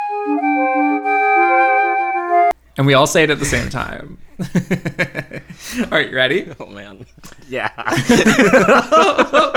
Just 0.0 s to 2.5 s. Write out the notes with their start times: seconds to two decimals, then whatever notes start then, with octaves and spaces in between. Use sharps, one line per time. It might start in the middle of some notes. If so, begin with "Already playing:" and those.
Already playing: G#5
0.09 G#4
0.25 D4
0.36 F5
0.41 D4 G5
0.57 C5
0.72 D4
0.88 G#4
1.03 G#4 G5
1.19 G#4
1.35 F4
1.50 C5
1.66 G#4
1.82 F4
1.97 F4
2.13 F4
2.29 G#4 F5